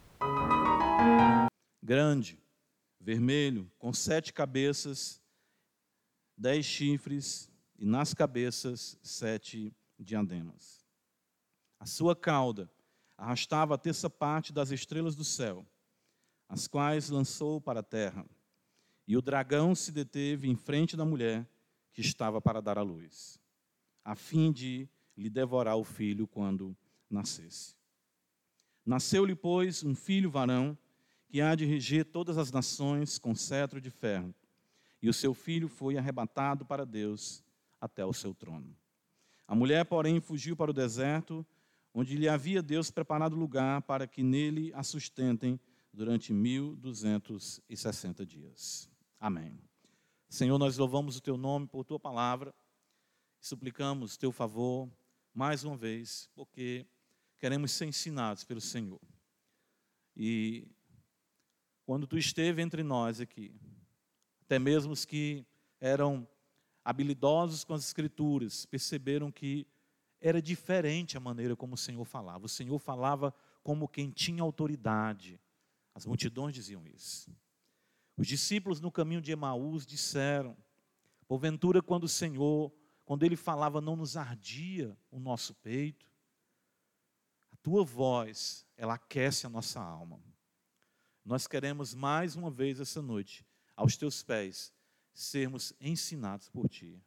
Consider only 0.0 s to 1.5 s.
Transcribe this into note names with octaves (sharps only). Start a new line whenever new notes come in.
C#3 B5 D#6
D#2 B5 D#6
B5 D#6
G3 A#5 C#6
E4 G#5 B5
A#3 G#5 B5
B2 G5 A#5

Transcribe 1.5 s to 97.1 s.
grande, vermelho, com sete cabeças dez chifres e nas cabeças sete diademas. A sua cauda arrastava a terça parte das estrelas do céu, as quais lançou para a terra. E o dragão se deteve em frente da mulher que estava para dar à luz, a fim de lhe devorar o filho quando nascesse. Nasceu-lhe, pois, um filho varão, que há de reger todas as nações com cetro de ferro e o seu filho foi arrebatado para Deus até o seu trono. A mulher, porém, fugiu para o deserto, onde lhe havia Deus preparado lugar para que nele a sustentem durante 1260 dias. Amém. Senhor, nós louvamos o teu nome por tua palavra e suplicamos teu favor mais uma vez, porque queremos ser ensinados pelo Senhor. E quando tu esteve entre nós aqui, até mesmo os que eram habilidosos com as Escrituras, perceberam que era diferente a maneira como o Senhor falava. O Senhor falava como quem tinha autoridade. As multidões diziam isso. Os discípulos no caminho de Emaús disseram: porventura, quando o Senhor, quando Ele falava, não nos ardia o nosso peito. A tua voz, ela aquece a nossa alma. Nós queremos mais uma vez essa noite aos teus pés, sermos ensinados por ti.